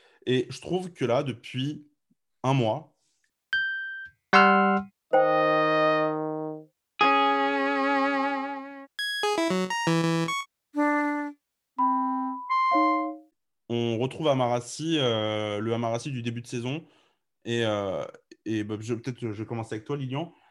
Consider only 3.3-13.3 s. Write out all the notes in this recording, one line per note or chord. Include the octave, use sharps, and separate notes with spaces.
G6
G3 F#5 C6 E6 F6
D#3 C5 D#5 G5
C#4 G#4
G#6
G#4
E4
F#3
A#5
E3
E3
C#6
D4
C4 B5
C6
D#4 C#5 F5